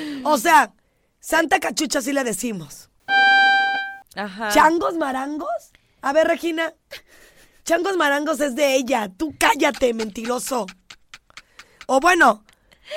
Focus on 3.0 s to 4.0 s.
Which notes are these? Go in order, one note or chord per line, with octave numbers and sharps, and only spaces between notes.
G5